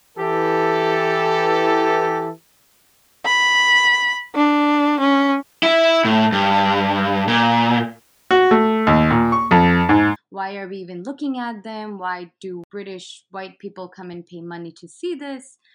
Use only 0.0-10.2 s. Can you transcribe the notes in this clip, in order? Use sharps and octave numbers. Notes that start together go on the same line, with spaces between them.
E3 G4 A4
B5
D4
C#4
E4
A2
G2
A#2
F#4
A3
D#2
A#2
C#6
F2
G#2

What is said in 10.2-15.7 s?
Why are we even looking at them? Why do British white people come and pay money to see this?